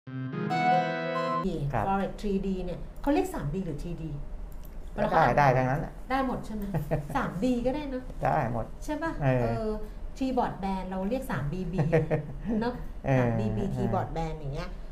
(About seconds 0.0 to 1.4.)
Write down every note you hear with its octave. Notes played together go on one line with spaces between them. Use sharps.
C3
D#3 F3 G#3
E3 B3 E5 F#5
C5
C6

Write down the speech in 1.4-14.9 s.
ครับ forex 3D เนี่ยเขาเรียก 3D หรือ 3D ได้ได้ทั้งนั้นน่ะได้หมดใช่ไหม 3D ก็ได้เนอะได้หมด ใช่ป่ะเออ ทีบอร์ดแบนเราเรียก 3BB เนอะ เออ 3BB ทีบอร์ดแบนอย่างเงี้ย